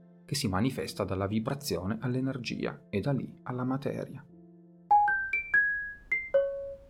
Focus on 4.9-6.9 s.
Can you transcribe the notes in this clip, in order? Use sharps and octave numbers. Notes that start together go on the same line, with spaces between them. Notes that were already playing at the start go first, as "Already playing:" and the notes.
G#5
G6
D7
G#6
C7
C#5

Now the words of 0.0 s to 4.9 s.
che si manifesta dalla vibrazione all'energia e da lì alla materia.